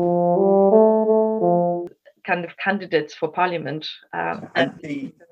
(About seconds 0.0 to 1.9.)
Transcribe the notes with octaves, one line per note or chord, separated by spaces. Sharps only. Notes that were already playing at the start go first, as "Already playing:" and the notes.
Already playing: F3
G3
A3
A3
F3